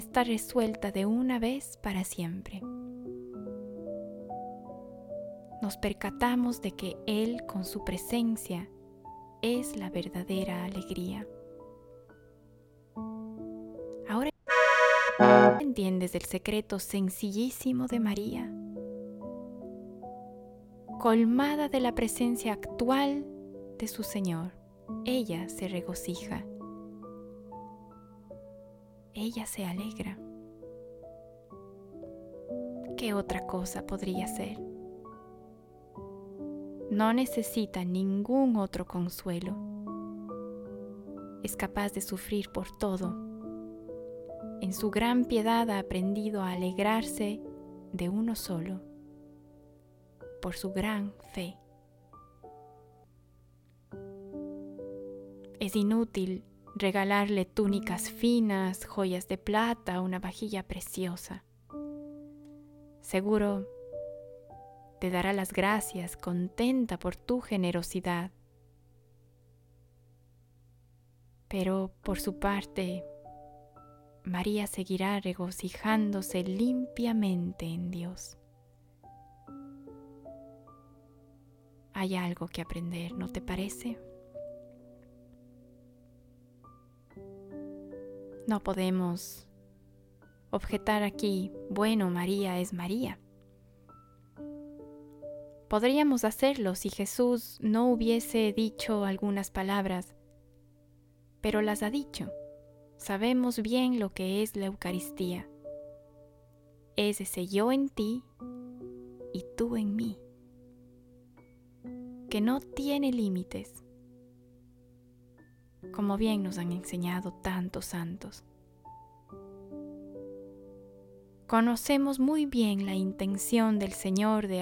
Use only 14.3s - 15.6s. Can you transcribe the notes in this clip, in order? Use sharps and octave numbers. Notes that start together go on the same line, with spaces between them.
B4 C#5 D#5
B2 G#3 F#5